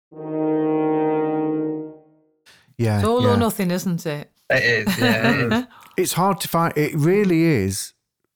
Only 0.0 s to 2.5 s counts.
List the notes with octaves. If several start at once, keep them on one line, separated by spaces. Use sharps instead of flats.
D2 D#3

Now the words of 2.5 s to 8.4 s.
Yeah. It's all yeah. or nothing, isn't it? it is. Yeah, it is. it's hard to find it really is